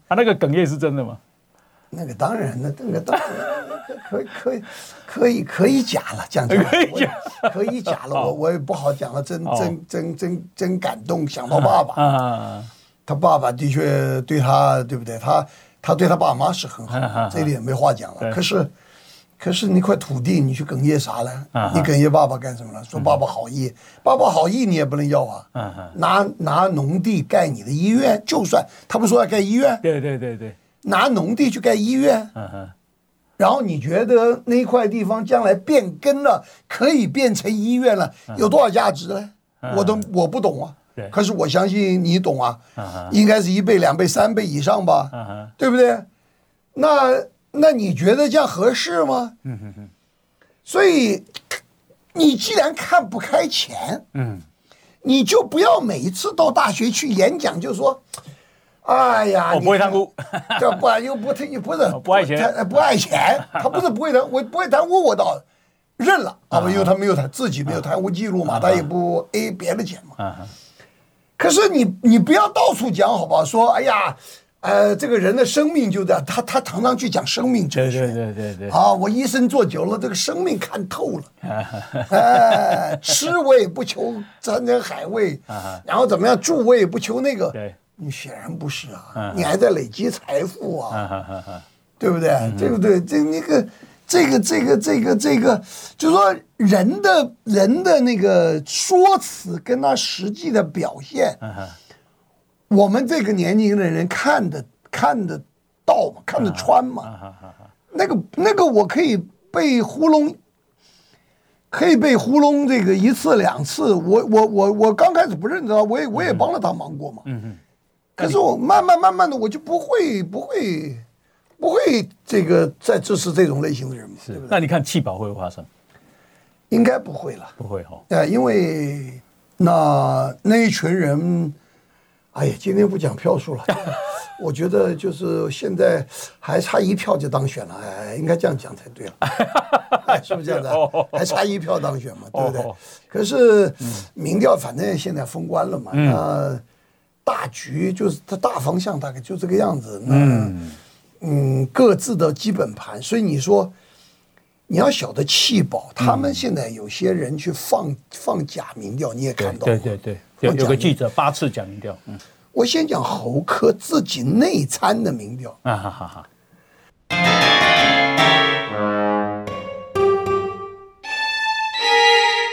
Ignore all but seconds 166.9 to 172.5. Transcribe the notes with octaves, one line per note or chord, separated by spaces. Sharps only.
F3 C5
B3 D#4 G#4 A4 F5
F#4 G#4 D5 G#5 A5
F4 D#5 F#5 G5
C#3 G#4 A4 F5
E4 G4 A4 A#4 C#5 E5
G#2
C#5
G4
G4
A5
G#4 A#4 B6